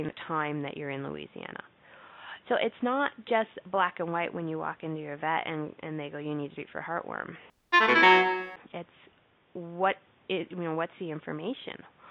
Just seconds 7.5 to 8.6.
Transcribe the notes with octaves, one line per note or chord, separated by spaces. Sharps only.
F4
A3
B2
E4
F#3